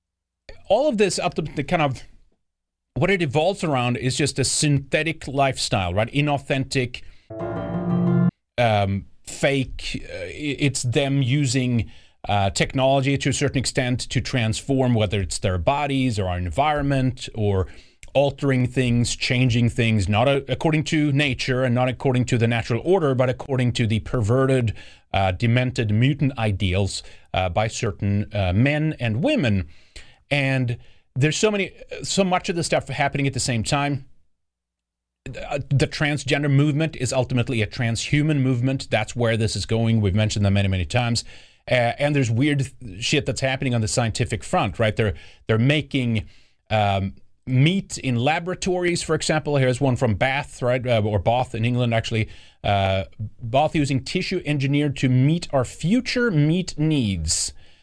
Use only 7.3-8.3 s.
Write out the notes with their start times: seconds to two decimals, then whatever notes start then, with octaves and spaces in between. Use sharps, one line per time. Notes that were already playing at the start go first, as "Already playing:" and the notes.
Already playing: A2
7.39 A#1 F4
7.56 A#1 G4
7.74 F3
7.90 C3 G4
8.07 F4